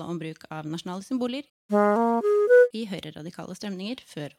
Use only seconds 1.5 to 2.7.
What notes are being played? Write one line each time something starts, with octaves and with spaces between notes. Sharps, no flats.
G#3
A#3
G#4
B4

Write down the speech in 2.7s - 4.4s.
i høyreradikale strømninger før